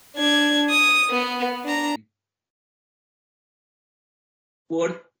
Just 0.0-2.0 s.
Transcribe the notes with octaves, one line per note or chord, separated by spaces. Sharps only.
D4 G#6
D#6
B3
D4 A#5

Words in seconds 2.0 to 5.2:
हैं। और